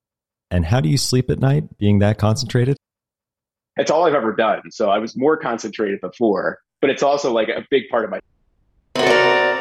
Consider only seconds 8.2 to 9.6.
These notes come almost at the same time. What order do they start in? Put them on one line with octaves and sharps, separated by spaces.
C4 F#4 A4 D5 A#4